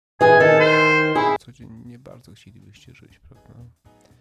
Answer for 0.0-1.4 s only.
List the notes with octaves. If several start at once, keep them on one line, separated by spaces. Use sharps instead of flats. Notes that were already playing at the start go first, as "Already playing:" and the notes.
E3 G#4 G#5
D#3 A4
C5
E4 G#4